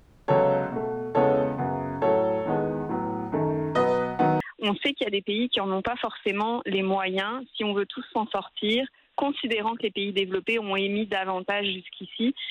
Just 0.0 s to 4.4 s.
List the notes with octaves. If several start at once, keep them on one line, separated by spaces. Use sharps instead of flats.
C#2 C#3 F#3 B3 A4 C#5
B2 A3
E2 C#3 G#3 B3 A4 C#5
F#2 C#3 F#3 B3
A2 F#3 A3 A4 C#5
E2 D#3 G#3 B3
A2 F#3 B3
F#2 D#3 A3
B2 F#3 B3 B4 D#5
D#3 F#3 B3